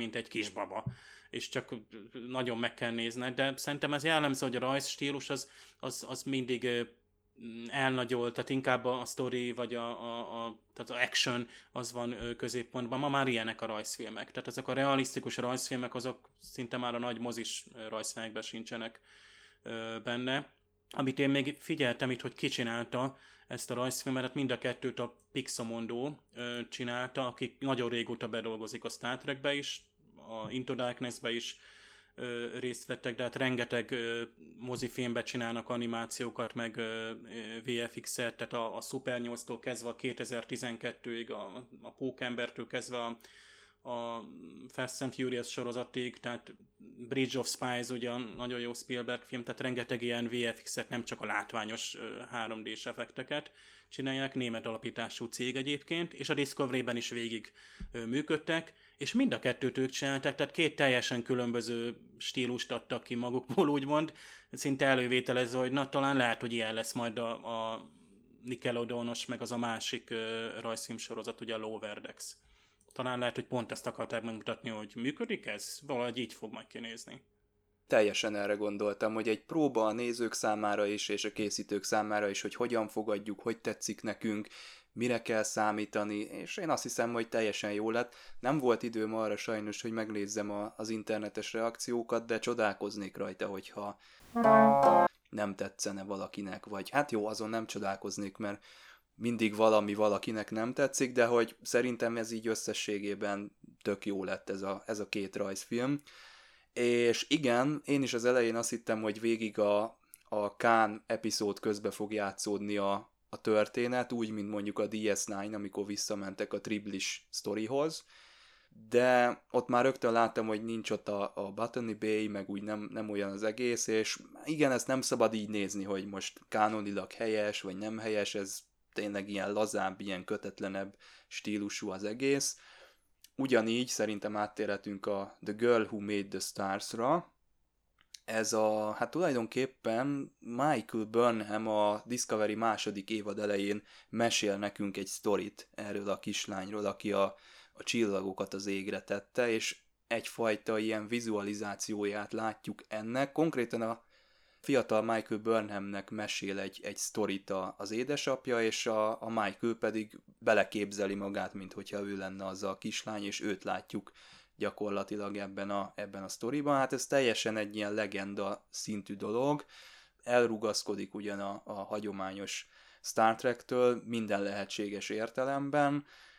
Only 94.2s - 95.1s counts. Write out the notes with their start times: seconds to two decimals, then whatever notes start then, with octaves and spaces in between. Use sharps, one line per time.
94.35 A#3
94.43 C#3 A3
94.83 F3 G#3 C4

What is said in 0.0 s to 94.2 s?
mint egy kisbaba és csak nagyon meg kell nézned, de szerintem ez jellemző, hogy a rajzstílus az, az, az mindig elnagyolt, tehát inkább a story vagy a, a, a, tehát a action az van középpontban. Ma már ilyenek a rajzfilmek. Tehát ezek a realisztikus rajzfilmek azok szinte már a nagy mozis rajzfilmekben sincsenek benne. Amit én még figyeltem itt, hogy ki csinálta ezt a rajzfilmet, mind a kettőt a Pixomondo csinálta, akik nagyon régóta bedolgozik a Star Trekbe is, a Into Darkness-be is ö, részt vettek, de hát rengeteg ö, mozifilmbe csinálnak animációkat, meg ö, VFX-et, tehát a, a Super 8-tól kezdve a 2012-ig, a, a Pókembertől kezdve a, a Fast and Furious sorozatig, tehát Bridge of Spies, ugye nagyon jó Spielberg film, tehát rengeteg ilyen VFX-et, nem csak a látványos 3D-s effekteket csinálják, német alapítású cég egyébként, és a Discovery-ben is végig működtek, és mind a kettőt ők csinálták, tehát két teljesen különböző stílust adtak ki magukból, úgymond, szinte elővételező, hogy na talán lehet, hogy ilyen lesz majd a, a Nickelodeonos, meg az a másik uh, rajzfilm sorozat, ugye a Lower Decks. Talán lehet, hogy pont ezt akarták megmutatni, hogy működik ez, valahogy így fog majd kinézni. Teljesen erre gondoltam, hogy egy próba a nézők számára is, és a készítők számára is, hogy hogyan fogadjuk, hogy tetszik nekünk, mire kell számítani, és én azt hiszem, hogy teljesen jó lett. Nem volt időm arra sajnos, hogy megnézzem a, az internetes reakciókat, de csodálkoznék rajta, hogyha